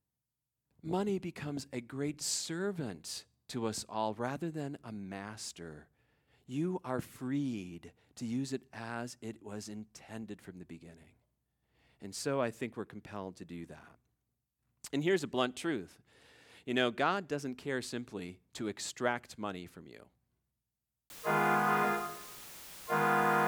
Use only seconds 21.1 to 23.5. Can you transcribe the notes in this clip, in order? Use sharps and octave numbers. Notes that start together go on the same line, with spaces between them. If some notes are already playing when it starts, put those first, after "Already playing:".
D#3 G#3 B3 F4 G#4
F4 G#4
D#3 G#3 B3 F4